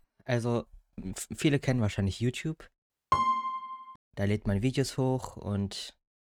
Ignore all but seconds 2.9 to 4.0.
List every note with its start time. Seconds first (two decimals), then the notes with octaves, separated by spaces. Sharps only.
3.12 C6